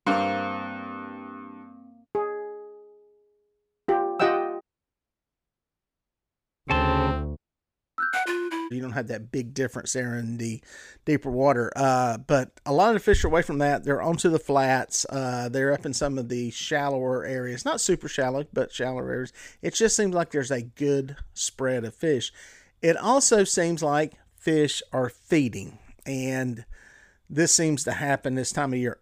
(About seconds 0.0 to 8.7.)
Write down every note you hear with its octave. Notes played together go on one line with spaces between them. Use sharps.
G2 A#3 C4 F5
G#4
F4 G4
F4 G4 D#5 F#5 G5 E6
D2 C#3 C4 A5 C6
E6 F#6 G6
F#5 F#6
F4
E4